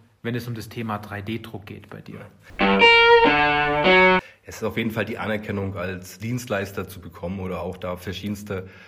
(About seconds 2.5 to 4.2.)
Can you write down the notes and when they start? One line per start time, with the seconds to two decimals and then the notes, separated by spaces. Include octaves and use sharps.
2.61 G2
2.81 A#4
3.26 D3
3.84 F#3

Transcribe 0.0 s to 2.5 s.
wenn es um das Thema 3D-Druck geht bei dir?